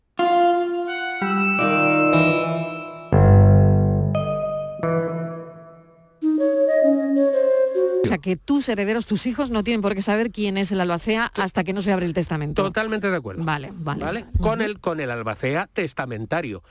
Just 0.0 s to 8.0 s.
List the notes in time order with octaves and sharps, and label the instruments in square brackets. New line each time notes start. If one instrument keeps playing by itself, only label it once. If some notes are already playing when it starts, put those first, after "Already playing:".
[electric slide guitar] F4
[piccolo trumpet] F#5
[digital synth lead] G3 [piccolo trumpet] E6
[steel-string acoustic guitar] D#3 D#4 F4 [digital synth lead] D5
[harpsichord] E3
[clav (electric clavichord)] G1
D#5
E3
[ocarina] D#4
C#5
D#5
C#4
C#5
C5
F#4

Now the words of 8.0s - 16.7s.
O sea, que tus herederos, tus hijos, no tienen por qué saber quién es el albacea hasta que no se abre el testamento. Totalmente de acuerdo. Vale, vale. Con, el, con el albacea testamentario.